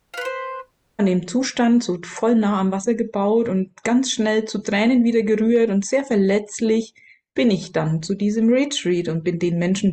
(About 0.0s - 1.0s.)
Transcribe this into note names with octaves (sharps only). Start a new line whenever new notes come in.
B4 C5 F5 C6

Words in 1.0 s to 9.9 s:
in dem Zustand so voll nah am Wasser gebaut und ganz schnell zu Tränen wieder gerührt und sehr verletzlich bin ich dann zu diesem Retreat und bin den Menschen